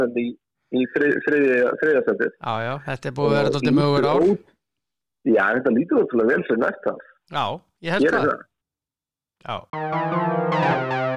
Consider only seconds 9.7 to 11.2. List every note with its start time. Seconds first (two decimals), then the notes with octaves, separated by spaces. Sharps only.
9.73 D#3
9.92 E3
10.12 F3
10.52 D#3
10.62 C#3
10.71 C3
10.91 C3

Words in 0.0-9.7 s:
í, í þriðjasendið. já, þetta er búið að vera tóttið mögur ár Já, þetta lítur ótrúlega vel fyrir næsta. Já, ég held það það. Já,